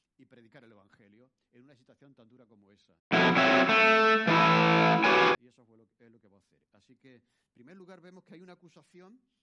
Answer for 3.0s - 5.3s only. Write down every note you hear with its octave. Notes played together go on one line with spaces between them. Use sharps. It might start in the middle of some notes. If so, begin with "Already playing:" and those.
F2 B2 E4
F#3 C4 C#5 E5
A3
E3 A3 E4
F#4 G4 B4 C#5 G#5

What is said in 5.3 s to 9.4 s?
Y eso fue lo, es lo que va a hacer. Así que, en primer lugar, vemos que hay una acusación,